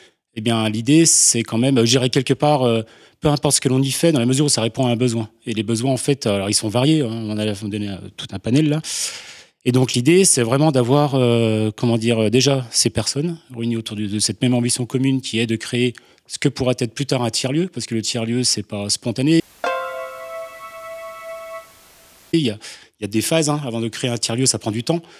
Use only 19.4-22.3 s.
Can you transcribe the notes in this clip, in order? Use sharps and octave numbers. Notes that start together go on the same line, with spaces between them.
C5 E5 F5 C#6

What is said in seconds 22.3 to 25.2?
Il y, a, il y a des phases. Hein. Avant de créer un tiers-lieu, ça prend du temps.